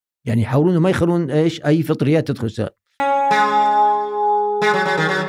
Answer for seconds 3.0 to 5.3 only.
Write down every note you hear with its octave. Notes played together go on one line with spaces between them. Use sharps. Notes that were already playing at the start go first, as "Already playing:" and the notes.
Already playing: C#4
G#3
G#3
F#3
F#3
D#3
F#3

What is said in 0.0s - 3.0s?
يعني يحاولون ما يخلون إيش أي فطريات تدخل س-